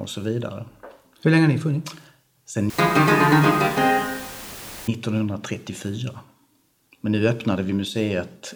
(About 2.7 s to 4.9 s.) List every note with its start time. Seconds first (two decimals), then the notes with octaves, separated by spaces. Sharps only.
2.78 F3 G#3
2.95 D#3 G3
3.07 F3 G#3
3.20 D3 F3
3.32 D#3
3.43 F3 G#3
3.60 G3 A#3
3.77 G#3 C4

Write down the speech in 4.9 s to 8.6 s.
1934. Men nu öppnade vi museet